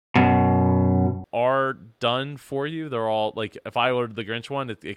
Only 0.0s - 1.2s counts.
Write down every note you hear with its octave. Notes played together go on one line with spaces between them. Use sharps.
F#2 B2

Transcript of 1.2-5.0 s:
are done for you they're all like if i ordered the grinch one it, it